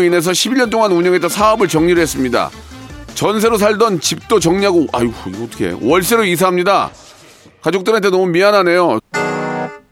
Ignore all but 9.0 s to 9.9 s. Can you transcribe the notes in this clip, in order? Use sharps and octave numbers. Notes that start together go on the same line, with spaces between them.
B2 D#3 F#3 D4 G#4 A5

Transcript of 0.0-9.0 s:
인해서 11년 동안 운영했던 사업을 정리를 했습니다. 전세로 살던 집도 정리하고, 아이고, 이거 어떻게 월세로 이사합니다. 가족들한테 너무 미안하네요.